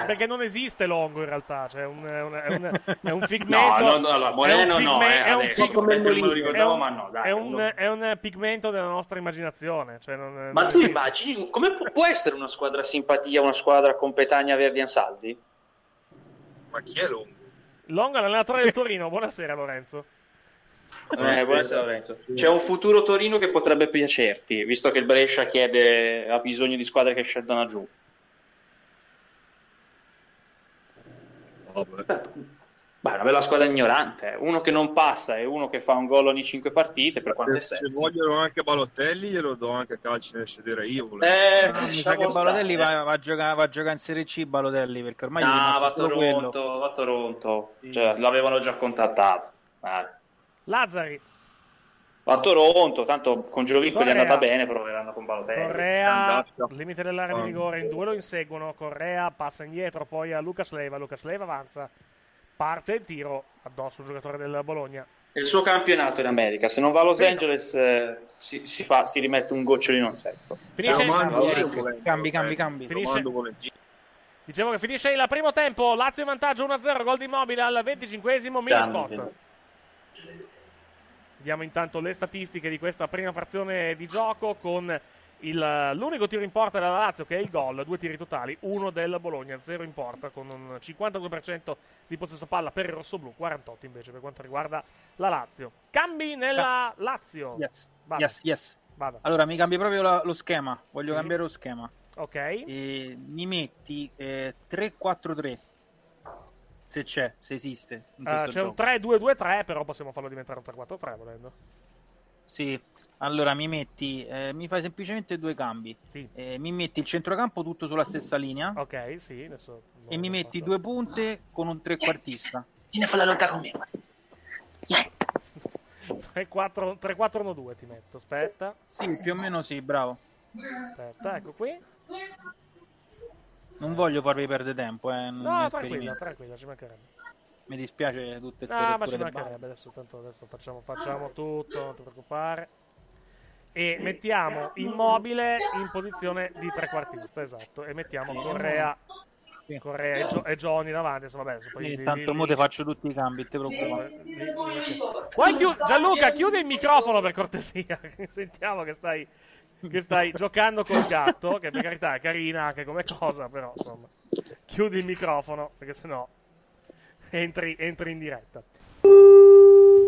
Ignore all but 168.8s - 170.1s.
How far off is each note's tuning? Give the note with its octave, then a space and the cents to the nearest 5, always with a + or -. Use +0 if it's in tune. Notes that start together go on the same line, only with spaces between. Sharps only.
G4 +20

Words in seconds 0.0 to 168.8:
perché non esiste Longo in realtà, cioè è un, è un, è un, è un figmento. No, no, no, allora, Moreno è un no, eh, è un adesso, fig- come me lo è ricordavo, un- ma no, dai. è un, non- è un pigmento della nostra immaginazione. Cioè non, Ma non tu immagini, come pu- può essere una squadra a simpatia una squadra con Petagna, Verdi e Ansaldi? Ma chi è Longo? Longo è l'allenatore del Torino. Buonasera, Lorenzo. Eh, buonasera Lorenzo. C'è un futuro Torino che potrebbe piacerti, visto che il Brescia chiede, ha bisogno di squadre che scendono giù. Beh, è una bella squadra ignorante, eh. uno che non passa e uno che fa un gol ogni 5 partite, per quanto è Se sexy. vogliono anche Balotelli, glielo do anche a calci nel sedere io. Eh, Ah, mi sa lasciamo che Balotelli va, va a giocare, va a giocare in Serie C Balotelli perché ormai è No, va quello. Toronto, va Toronto. Cioè, l'avevano già contattato. Eh. Lazzari, a Toronto, tanto con Giovinco gli è andata bene, proveranno con Balotelli. Correa, limite dell'area di rigore, in due lo inseguono. Correa passa indietro, poi a Lucas Leiva. Lucas Leiva avanza, parte il tiro addosso un giocatore del Bologna. È il suo campionato in America, se non va a Los. Angeles eh, si, si fa- si rimette un gocciolino in sesto. Finisce, Eric, volentieri, cambi, cambi, eh. cambi. Finisce- dicevo che finisce il primo tempo. Lazio in vantaggio 1-0, gol di Immobile al 25esimo. Minisport. Grande. Vediamo intanto le statistiche di questa prima frazione di gioco con il- l'unico tiro in porta della Lazio che è il gol, due tiri totali, uno del Bologna, zero in porta con un 52% di possesso palla per il rossoblù, 48 invece per quanto riguarda la Lazio. Cambi nella Lazio. Yes, Vada. yes, yes. Vada. Allora mi cambi proprio la- lo schema. Voglio Sì. cambiare lo schema. Ok. E mi metti eh, 3-4-3. Se c'è, se esiste. in questo c'è un gioco. 3-2-2-3, però possiamo farlo diventare un 3-4-3 volendo. Sì. Allora mi metti, eh, mi fai semplicemente due cambi. Sì. Eh, mi metti il centrocampo tutto sulla stessa linea Ok, sì, adesso... e mi metti due punte con un trequartista. Vieni a fare la lotta con me. 3-4-1-2 ti metto, aspetta. Sì, più o meno sì, bravo. Aspetta, ecco qui. Non voglio farvi perdere tempo, eh. No, esperimento. tranquilla, ci mancherebbe. Mi dispiace tutte queste No, ma ci mancherebbe. Adesso, tanto adesso facciamo, facciamo tutto, non ti preoccupare. E mettiamo immobile in posizione di trequartista, esatto. E mettiamo Sì. Correa, Sì. Correa e, Gio- e Johnny davanti. Insomma, vabbè, adesso poi tanto mo te faccio tutti i cambi, te preoccupare. li- li- li- Puoi chiu- Gianluca, chiudi il microfono per cortesia. Sentiamo che stai, che stai giocando col gatto. Che per carità è carina anche come cosa, però insomma. Chiudi il microfono perché sennò entri, entri in diretta.